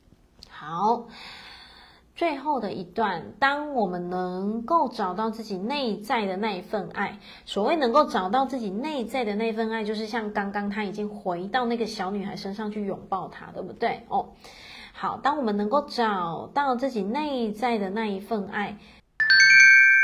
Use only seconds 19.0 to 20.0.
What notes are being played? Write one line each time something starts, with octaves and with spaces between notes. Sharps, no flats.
A6
G6
C#7
D7
C#7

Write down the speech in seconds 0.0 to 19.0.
好，最后的一段，当我们能够找到自己内在的那一份爱，所谓能够找到自己内在的那份爱，就是像刚刚他已经回到那个小女孩身上去拥抱她，对不对？哦，好，当我们能够找到自己内在的那一份爱，